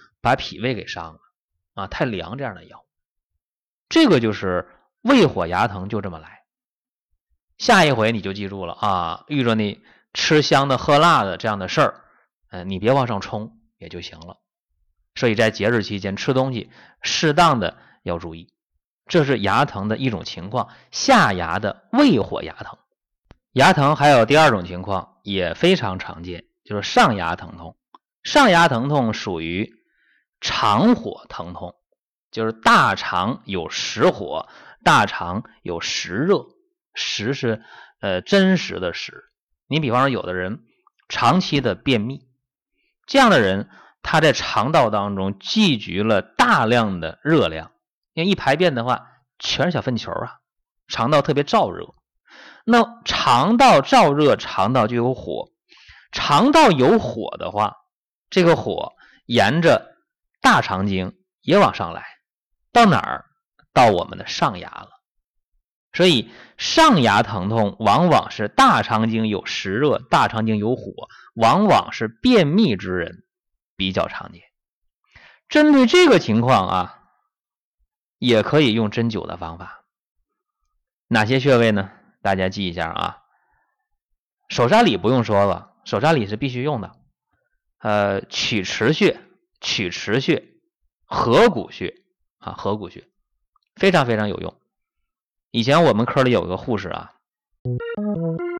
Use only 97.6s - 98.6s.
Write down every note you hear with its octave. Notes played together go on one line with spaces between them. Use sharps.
B2
A#4
G#3
E3
F4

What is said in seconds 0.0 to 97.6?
把脾胃给伤了啊，太凉这样的药。这个就是胃火牙疼，就这么来。下一回你就记住了啊，遇着你吃香的喝辣的这样的事儿，嗯，你别往上冲也就行了。所以在节日期间吃东西，适当的要注意，这是牙疼的一种情况。下牙的胃火牙疼，牙疼还有第二种情况也非常常见，就是上牙疼痛。上牙疼痛属于肠火疼痛。就是大肠有实火，大肠有实热，实是呃真实的实。你比方说，有的人长期的便秘，这样的人他在肠道当中积聚了大量的热量，因为一排便的话全是小粪球啊，肠道特别燥热。那肠道燥热，肠道就有火，肠道有火的话，这个火沿着大肠经也往上来。到哪儿？到我们的上牙了。所以上牙疼痛往往是大肠经有实热，大肠经有火，往往是便秘之人比较常见。针对这个情况啊，也可以用针灸的方法。哪些穴位呢？大家记一下啊。手山里不用说了，手山里是必须用的。呃，曲池穴、曲池穴、合谷穴。啊，合谷穴非常非常有用。以前我们科里有个护士啊，